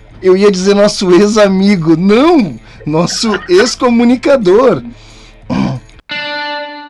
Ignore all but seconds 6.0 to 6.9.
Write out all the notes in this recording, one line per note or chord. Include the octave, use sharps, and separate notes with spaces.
D4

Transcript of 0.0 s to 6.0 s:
Eu ia dizer nosso ex-amigo. Não! Nosso ex-comunicador.